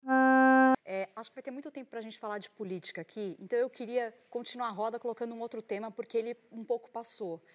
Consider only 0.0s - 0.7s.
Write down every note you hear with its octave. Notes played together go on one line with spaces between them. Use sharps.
C4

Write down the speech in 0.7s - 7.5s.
É, acho que vai ter muito tempo para a gente falar de política aqui, então eu queria continuar a roda colocando um outro tema, porque ele um pouco passou.